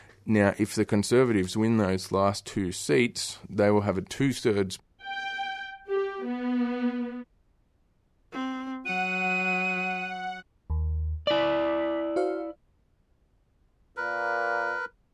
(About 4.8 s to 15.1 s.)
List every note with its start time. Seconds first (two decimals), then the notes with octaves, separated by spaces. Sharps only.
5.04 G5
5.89 G4
6.25 B3
8.32 C4
8.85 F#3 F#5 D#7
10.70 D#2
11.27 E4 D5 D6 B6
12.16 F#4 C5 F5
13.97 A#2 A#4 B4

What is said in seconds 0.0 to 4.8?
Now, if the Conservatives win those last two seats, they will have a two thirds